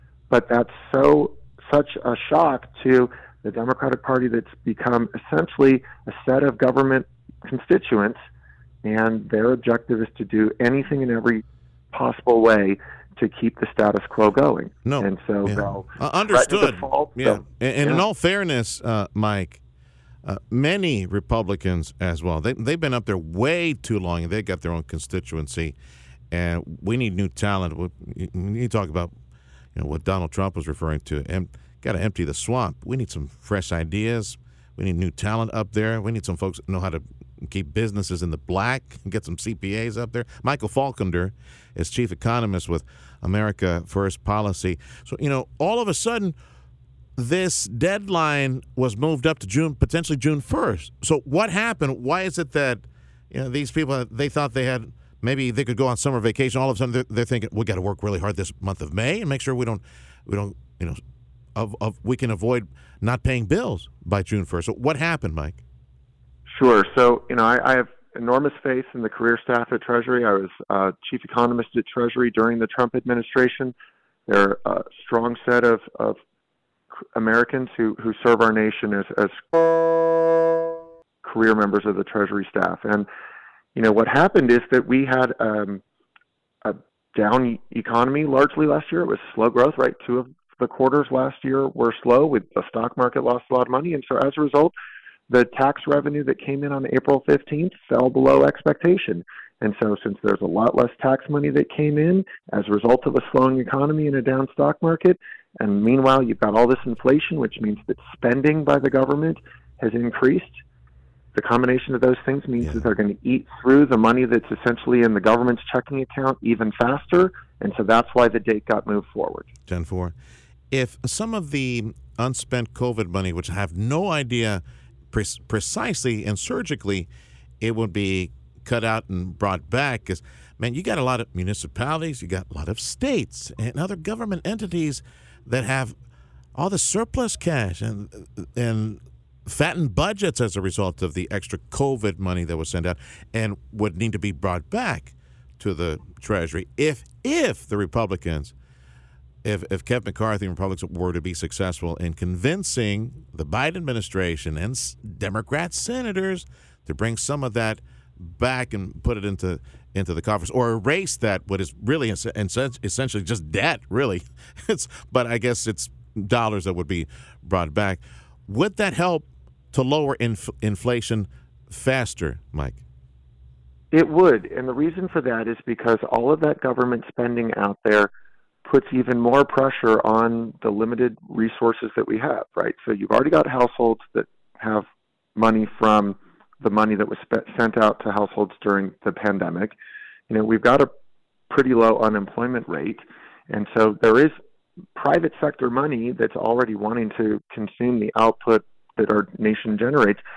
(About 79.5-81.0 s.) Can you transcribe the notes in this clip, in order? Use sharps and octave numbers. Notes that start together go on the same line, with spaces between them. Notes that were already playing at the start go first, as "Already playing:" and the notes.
E3